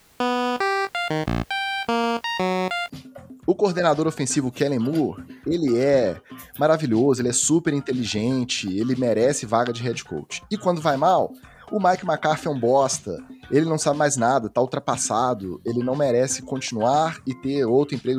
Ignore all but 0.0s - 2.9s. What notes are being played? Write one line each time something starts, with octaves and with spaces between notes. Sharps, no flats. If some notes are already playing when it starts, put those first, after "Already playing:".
B3
G4
F5
D#3
A#1
G5
A#3
A#3
A#5
F#3
F5